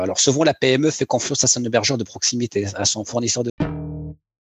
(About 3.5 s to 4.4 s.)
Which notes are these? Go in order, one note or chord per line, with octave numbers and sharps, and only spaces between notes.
D#1 D#2 D#3 D4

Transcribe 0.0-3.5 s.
Alors souvent la PME fait confiance à son hébergeur de proximité, à son fournisseur de